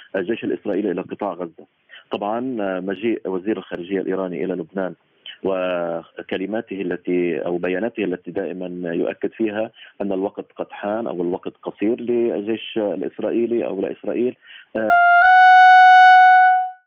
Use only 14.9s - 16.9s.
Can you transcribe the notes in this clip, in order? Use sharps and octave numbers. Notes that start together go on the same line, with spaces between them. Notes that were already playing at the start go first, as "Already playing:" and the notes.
Already playing: F5
F#5